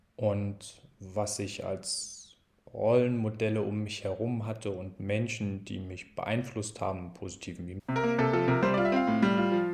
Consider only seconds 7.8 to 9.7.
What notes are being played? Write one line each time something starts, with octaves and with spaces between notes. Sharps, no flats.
C3
A#4
A#3
C3 A4
F3 A4
C3 A#4
G3 C5
D5
F4
E5
C4 F5
A2
G3
F4
F3